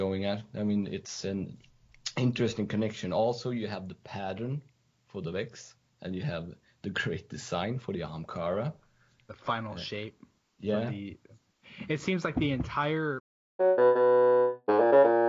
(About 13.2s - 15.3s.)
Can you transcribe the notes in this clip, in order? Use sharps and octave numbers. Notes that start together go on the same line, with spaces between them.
F#3
B2
B2
G#2
A#2
C#3
A#2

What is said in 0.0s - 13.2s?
going at, I mean it's an interesting connection. Also, you have the pattern for the Vex, and you have the great design for the Ahamkara. The final uh, shape. Yeah. The, it seems like the entire